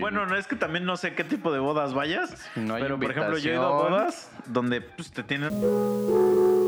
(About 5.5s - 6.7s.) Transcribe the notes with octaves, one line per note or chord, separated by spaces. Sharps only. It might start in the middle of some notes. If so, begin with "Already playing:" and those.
Already playing: B2 G#3
G#4 B4
F#4 A4
F#4 A4